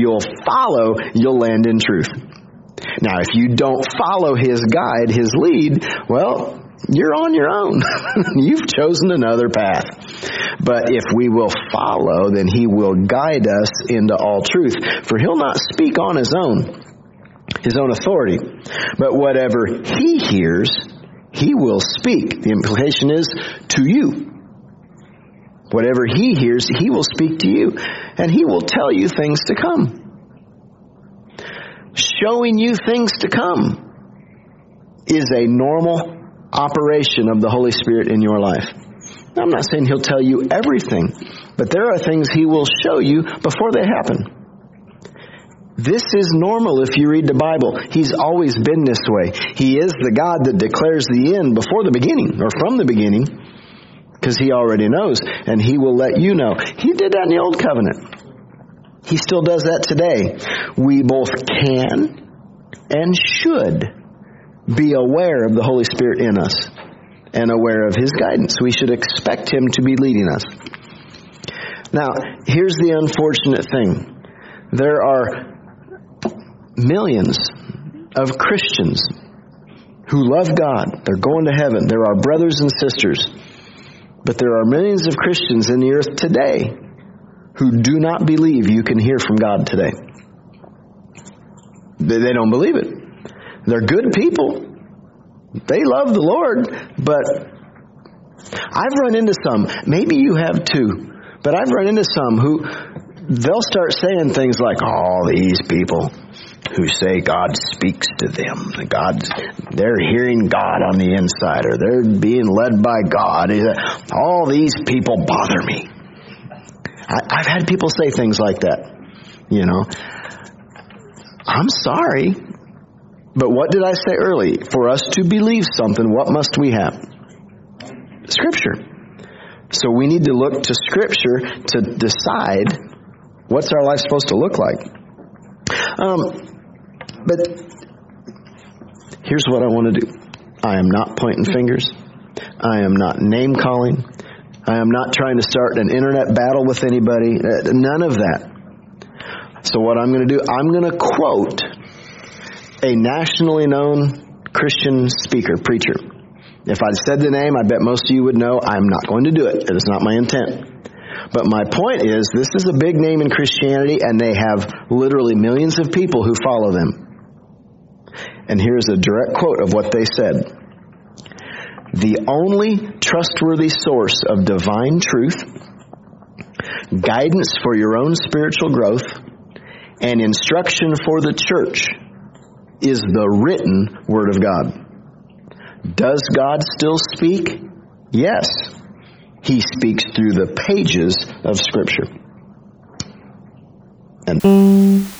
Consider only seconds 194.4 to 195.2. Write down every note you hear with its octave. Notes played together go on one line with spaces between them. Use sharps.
G3